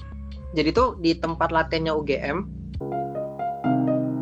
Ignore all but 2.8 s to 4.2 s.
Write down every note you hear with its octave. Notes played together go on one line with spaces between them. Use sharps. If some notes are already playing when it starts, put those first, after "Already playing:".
Already playing: C#2 C#3
F5
D#5
F5
C2 C3 D#3 F5
D#5